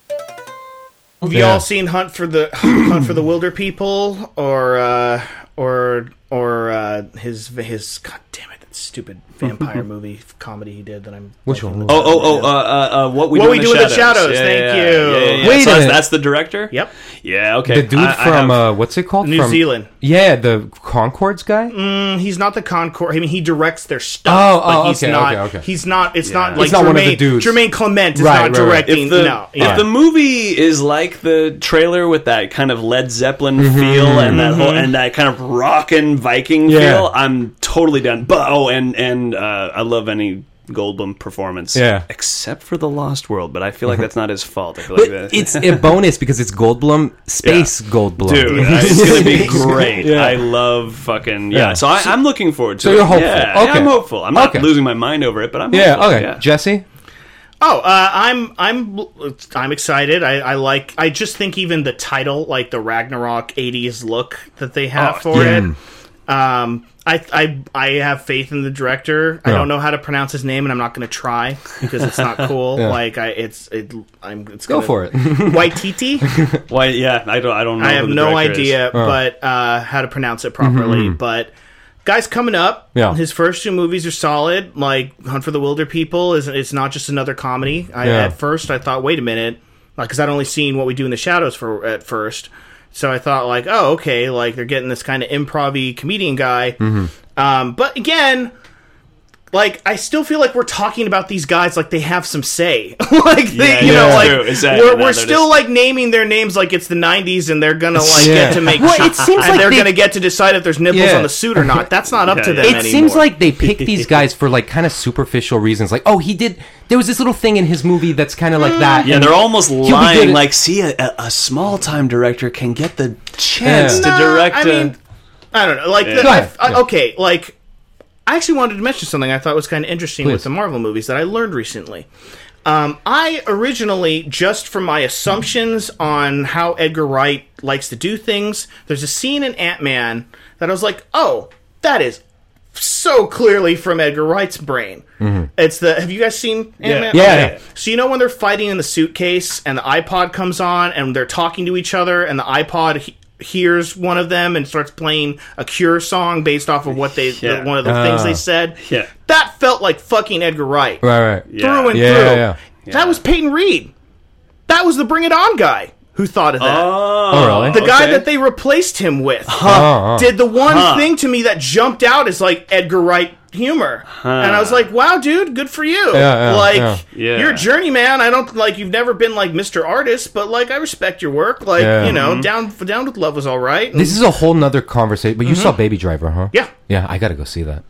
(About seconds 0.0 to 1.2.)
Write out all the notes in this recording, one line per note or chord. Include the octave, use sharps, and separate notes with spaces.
D4
E5
F4
B4
C5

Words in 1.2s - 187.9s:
Have you Yeah. all seen Hunt for the Hunt for the Wilderpeople or uh, or or uh, his his God damn it that stupid vampire movie comedy he did that I'm Which one? Oh, oh, oh, uh, uh, uh, what we What do, We in Do the in the Shadows, thank you. Yeah, yeah, Wait so that's, that's the director. Yep. Yeah. Okay. the dude I- I from have- uh, what's it called? New from, Zealand. Yeah, the Conchords guy. Mm, he's not the Conchord. I mean, he directs their stuff, Oh, but oh, he's okay, not. okay, okay. He's not. It's not like He's not Jermaine, one of the dudes. Jermaine Clement is Right, not right, right. directing. if the no, if the movie is like the trailer with that kind of Led Zeppelin Mm-hmm. feel and that whole and that kind of rockin' Viking feel, I'm totally done. But oh, and and uh, I love any Goldblum performance, Yeah. except for the Lost World. But I feel like that's not his fault. I feel like that, it's a bonus because it's Goldblum, space Goldblum. Dude, it's gonna be great. Yeah. I love fucking yeah. Yeah. So I, I'm looking forward to so it. you're hopeful. Yeah, Okay. yeah, I'm hopeful. I'm not Okay. losing my mind over it, but I'm Yeah. hopeful. Okay. Yeah. Jesse. Oh, uh, I'm I'm I'm excited. I, I like. I just think even the title, like the Ragnarok '80s look that they have Oh, for yeah. it. Um, I I I have faith in the director. I don't know how to pronounce his name, and I'm not going to try because it's not cool. Yeah. Like I, it's it. I'm. It's Go gonna, for it. Waititi. Why? Yeah. I don't. I don't know. I have no director is. idea, but uh, how to pronounce it properly. But guys, coming up, Yeah. his first two movies are solid. Like Hunt for the Wilderpeople is it's not just another comedy. I, Yeah. At first, I thought, wait a minute, because I'd only seen what we do in the shadows for at first. So I thought, like, oh, okay, like they're getting this kind of improv comedian guy. Mm-hmm. Um, but again, like I still feel like we're talking about these guys like they have some say. like they, Yeah, you know, yeah, like true. Exactly. we're, we're they're still just- like naming their names like it's the '90s and they're gonna like Yeah. get to make. Well, it seems and like they're they- gonna get to decide if there's nipples Yeah. on the suit or not. That's not up Yeah, to yeah. them It anymore. seems like they pick these guys for like kind of superficial reasons. Like, oh, he did. There was this little thing in his movie that's kind of like that. Yeah, they're almost he'll lying. Like, see, a, a, a small time director can get the chance Yeah. to Nah, direct. I a- mean, I don't know. Like, the, I- I- okay, like I actually wanted to mention something I thought was kind of interesting Please. with the Marvel movies that I learned recently. Um, I originally, just from my assumptions on how Edgar Wright likes to do things, there's a scene in Ant Man that I was like, oh, that is so clearly from Edgar Wright's brain. It's the. Have you guys seen Ant Man? Mm-hmm. Yeah, yeah. So you know when they're fighting in the suitcase and the iPod comes on and they're talking to each other and the iPod he- hears one of them and starts playing a Cure song based off of what they Yeah. one of the things Ah. they said. Yeah. That felt like fucking Edgar Wright right, right. Yeah. through and Yeah, through. yeah, yeah. That was Peyton Reed. That was the Bring It On guy. Who thought of that. Oh, oh, really? the guy okay. that they replaced him with Oh, oh. did the one thing to me that jumped out is like Edgar Wright humor, and I was like, "Wow, dude, good for you! Yeah, yeah, like yeah. Yeah. you're a journeyman. I don't like you've never been like Mr. Artist, but like I respect your work. Like Yeah. you know, mm-hmm. down down with love was all right. And- This is a whole nother conversation. But you saw mm-hmm. Baby Driver, huh? yeah, Yeah, I gotta go see that.